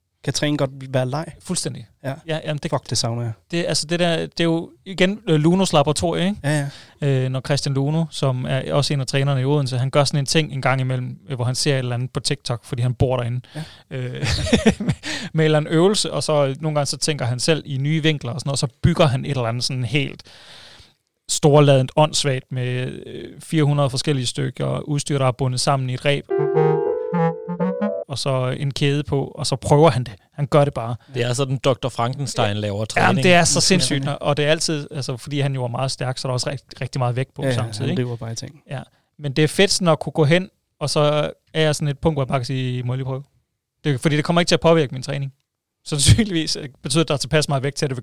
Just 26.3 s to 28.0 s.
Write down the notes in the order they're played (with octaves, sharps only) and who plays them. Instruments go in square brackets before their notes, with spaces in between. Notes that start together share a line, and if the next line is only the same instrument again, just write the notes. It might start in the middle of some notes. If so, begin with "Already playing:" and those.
Already playing: [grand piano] F4 G4
[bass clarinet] D3
[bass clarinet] D#3 [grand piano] G#4 A#4
[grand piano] A4 B4
[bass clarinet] F3
E3
F3
[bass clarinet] F3 [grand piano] B4 C#5
[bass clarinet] F#3
[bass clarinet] G#3 [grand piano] D5 E5